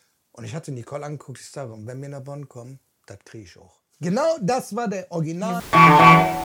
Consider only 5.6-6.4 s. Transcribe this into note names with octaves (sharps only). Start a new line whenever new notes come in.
B2 E3
D3
B2 E3
F#2